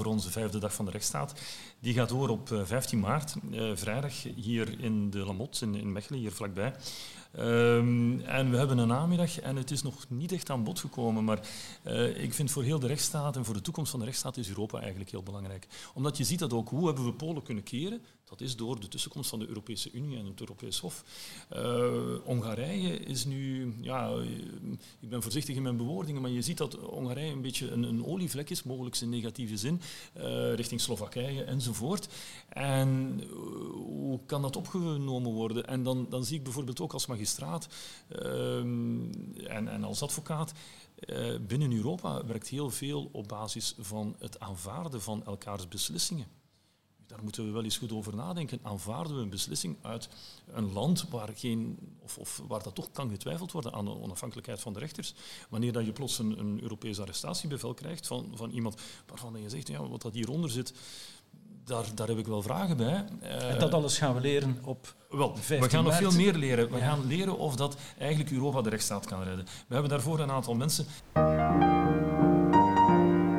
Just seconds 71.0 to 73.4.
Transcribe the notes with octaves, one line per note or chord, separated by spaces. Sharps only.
D#2 D#5
F5
D3 F3
G5
D#2
D3 F3
G2 A#5
A#5
F3